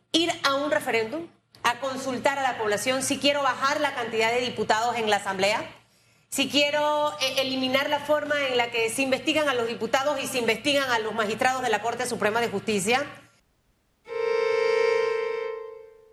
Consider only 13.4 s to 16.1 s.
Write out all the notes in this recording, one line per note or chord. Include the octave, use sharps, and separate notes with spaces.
A4 A#4 C5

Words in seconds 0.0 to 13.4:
ir a un referéndum, a consultar a la población si quiero bajar la cantidad de diputados en la Asamblea, si quiero eh, eliminar la forma en la que se investigan a los diputados y se investigan a los magistrados de la Corte Suprema de Justicia